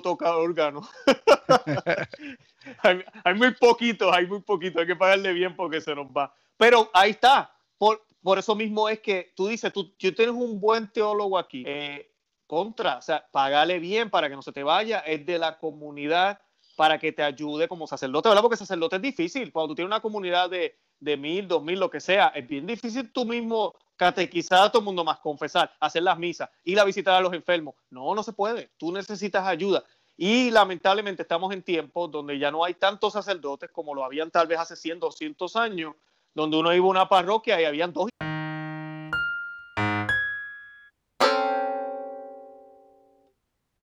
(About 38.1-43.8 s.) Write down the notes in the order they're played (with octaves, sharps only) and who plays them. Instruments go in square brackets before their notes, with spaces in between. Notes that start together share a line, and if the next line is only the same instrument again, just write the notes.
[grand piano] D#3
F6
G#2
G#6
[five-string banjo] C4 C#4 G4 A4 C5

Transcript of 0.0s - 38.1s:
toca órgano. hay, muy poquito, hay muy poquito. Hay que pagarle bien porque se nos va. Pero ahí está. Por, por eso mismo es que tú dices, tú, tú tienes un buen teólogo aquí. Eh, contra, o sea, pagale bien para que no se te vaya. Es de la comunidad para que te ayude como sacerdote, ¿verdad? Porque sacerdote es difícil. Cuando tú tienes una comunidad de, de mil, dos mil, lo que sea, es bien difícil tú mismo catequizar a todo el mundo más, confesar, hacer las misas, ir a visitar a los enfermos. No, no se puede. Tú necesitas ayuda. Y lamentablemente estamos en tiempos donde ya no hay tantos sacerdotes como lo habían tal vez hace 100, 200 años, donde uno iba a una parroquia y habían dos